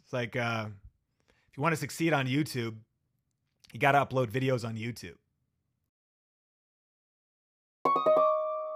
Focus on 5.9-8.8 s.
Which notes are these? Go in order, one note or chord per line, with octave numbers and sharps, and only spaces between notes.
C#6
D#6
D#5
D6